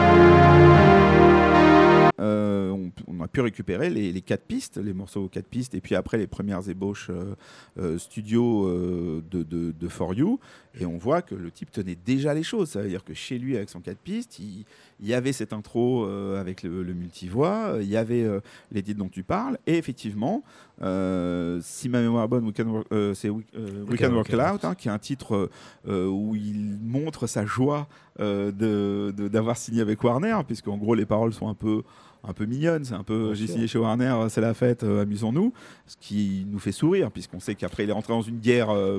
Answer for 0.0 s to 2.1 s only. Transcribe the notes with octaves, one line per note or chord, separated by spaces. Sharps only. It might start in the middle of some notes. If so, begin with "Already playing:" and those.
Already playing: F2 D3 G#3 F4
D#2 D#3 G3 F4
D#4